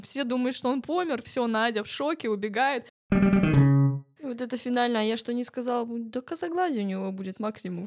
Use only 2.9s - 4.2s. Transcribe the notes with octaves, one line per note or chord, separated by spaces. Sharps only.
G3
G3
G3
D#3
C#3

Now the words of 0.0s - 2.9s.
Все думают, что он помер, все, Надя в шоке, убегает.